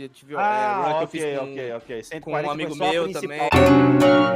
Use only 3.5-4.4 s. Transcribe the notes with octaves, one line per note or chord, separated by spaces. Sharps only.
F2 C3 F#3 D4 F#4 C#5 A5
C3 F#3 C#4
A#2 F#3 C#6 F6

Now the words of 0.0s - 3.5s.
eu tive é, Ah, run que eu ok, fiz com, ok, ok. com 140 um amigo meu também.